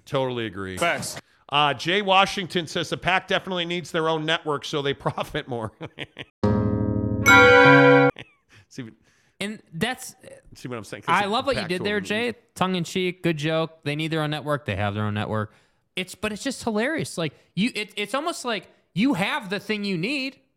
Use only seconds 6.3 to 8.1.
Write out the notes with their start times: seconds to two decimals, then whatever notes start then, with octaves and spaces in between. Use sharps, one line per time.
6.43 D#1 G#2
7.26 C#4 B4 G5 F6 C#7
7.65 C#3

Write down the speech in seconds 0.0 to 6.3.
Totally agree. Facts. Uh, Jay Washington says the pack definitely needs their own network so they profit more.